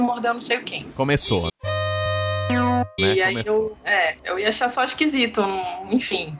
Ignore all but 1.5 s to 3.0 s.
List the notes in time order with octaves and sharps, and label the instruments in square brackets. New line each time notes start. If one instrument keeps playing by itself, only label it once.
[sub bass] G2 [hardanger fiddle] C5 D#5
[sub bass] G2
[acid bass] B3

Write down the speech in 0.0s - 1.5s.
mordeu não sei o quem. Começou,